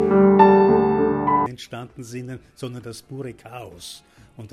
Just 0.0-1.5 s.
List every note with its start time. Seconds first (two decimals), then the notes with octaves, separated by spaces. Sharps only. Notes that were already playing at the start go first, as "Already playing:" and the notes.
Already playing: D2 G3
0.11 G3
0.39 G3 A5
0.69 D2
0.98 D3
1.27 B5